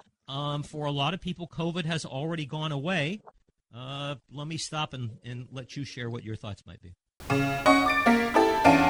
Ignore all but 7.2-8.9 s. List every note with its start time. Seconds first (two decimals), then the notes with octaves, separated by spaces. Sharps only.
7.30 C#3
7.66 C#4 D#5 F#5 C#6
7.86 D6 A6 D7
8.06 A#3 A#4 B6
8.34 E4 G4 A4
8.64 E2 C#4 D4 F5 A5 D7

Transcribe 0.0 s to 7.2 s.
um, for a lot of people, COVID has already gone away. Uh, let me stop and, and let you share what your thoughts might be.